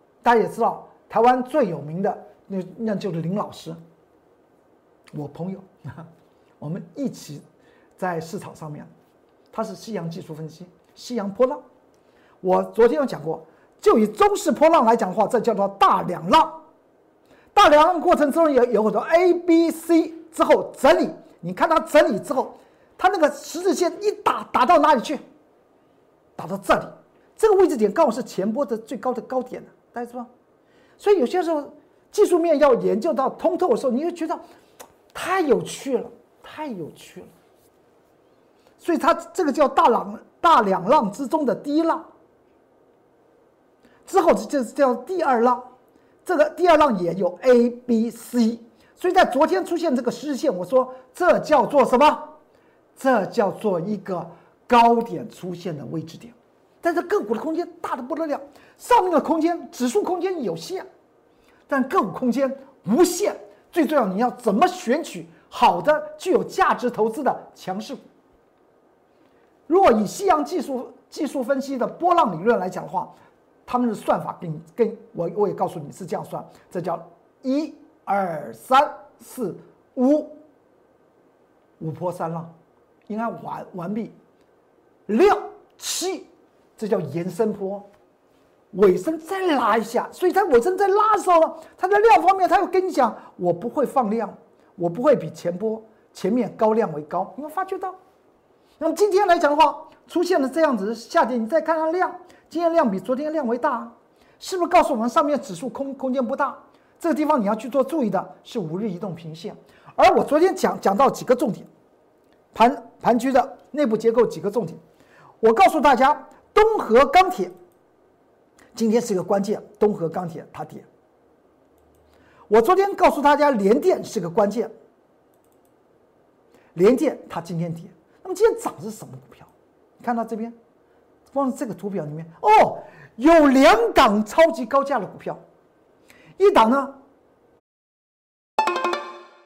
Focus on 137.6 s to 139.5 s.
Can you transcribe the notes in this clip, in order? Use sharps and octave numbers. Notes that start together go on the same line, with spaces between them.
A5
F4
C5
F4
D5